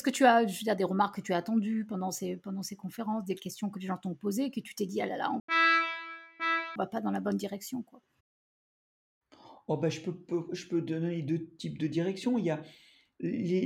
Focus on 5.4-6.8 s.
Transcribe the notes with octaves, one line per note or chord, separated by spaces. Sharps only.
E4
E4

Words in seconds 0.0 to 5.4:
que tu as, je veux dire, des remarques que tu as attendues pendant ces, pendant ces conférences, des questions que les gens t'ont posées, que tu t'es dit, ah là là, on